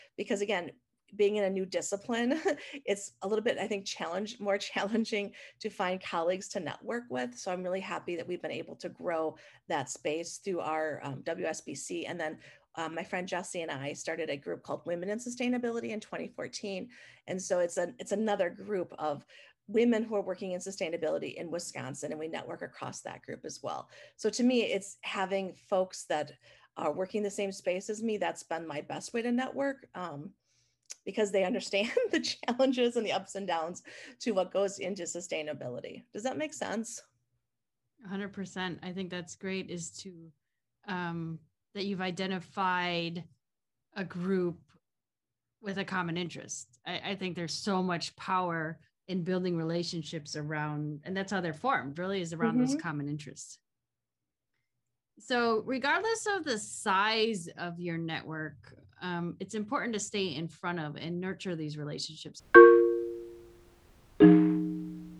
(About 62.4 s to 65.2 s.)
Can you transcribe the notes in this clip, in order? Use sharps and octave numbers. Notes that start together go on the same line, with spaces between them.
F4 A#4 C#6 G6
F3 D#4 G#4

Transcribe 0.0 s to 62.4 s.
because again being in a new discipline it's a little bit i think challenge more challenging to find colleagues to network with so i'm really happy that we've been able to grow that space through our um, wsbc and then um, my friend Jesse and I started a group called Women in Sustainability in 2014, and so it's a it's another group of women who are working in sustainability in Wisconsin, and we network across that group as well. So to me, it's having folks that are working the same space as me. That's been my best way to network. Um, because they understand the challenges and the ups and downs to what goes into sustainability. Does that make sense? 100%. I think that's great is to um, that you've identified a group with a common interest. I, I, think there's so much power in building relationships around, and that's how they're formed, really, is around mm-hmm. those common interests. So, regardless of the size of your network, um, it's important to stay in front of and nurture these relationships.